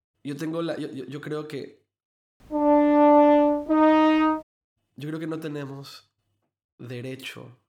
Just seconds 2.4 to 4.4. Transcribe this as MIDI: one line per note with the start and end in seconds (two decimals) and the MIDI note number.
2.52 3.61 62
3.67 4.34 63